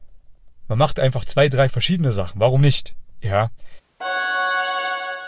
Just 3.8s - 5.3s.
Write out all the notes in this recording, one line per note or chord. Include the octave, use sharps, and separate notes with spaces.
C#5 F#5